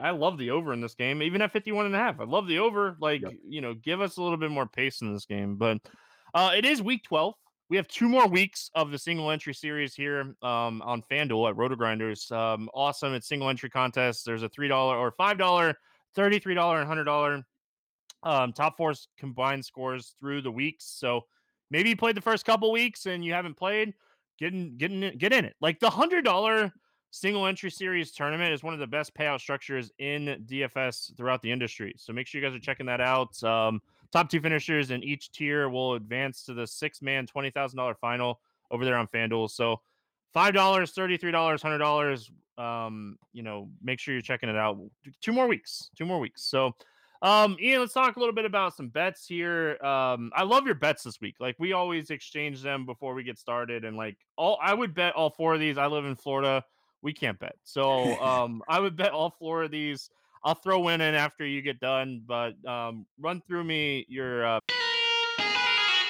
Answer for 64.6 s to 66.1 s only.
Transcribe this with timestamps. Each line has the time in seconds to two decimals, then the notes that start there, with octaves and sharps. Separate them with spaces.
64.70 B4
64.80 A#4
65.40 G#4
65.55 B4
65.67 A#4
65.77 G#4
65.88 F#4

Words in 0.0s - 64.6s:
I love the over in this game, even at 51 and a half. I love the over. Like, yep. you know, give us a little bit more pace in this game. But uh, it is week 12. We have two more weeks of the single entry series here um, on FanDuel at Roto Grinders. Um, awesome. It's single entry contest. There's a $3 or $5, $33, and $100 um, top four combined scores through the weeks. So maybe you played the first couple weeks and you haven't played. Get in, get in, get in it. Like the hundred dollar single entry series tournament is one of the best payout structures in DFS throughout the industry. So make sure you guys are checking that out. Um, top two finishers in each tier will advance to the six man, $20,000 final over there on FanDuel. So $5, $33, $100. Um, you know, make sure you're checking it out. Two more weeks, two more weeks. So, um, Ian, let's talk a little bit about some bets here. Um, I love your bets this week. Like we always exchange them before we get started, and like all, I would bet all four of these. I live in Florida we can't bet. So um, I would bet all four of these. I'll throw in in after you get done, but um, run through me your uh,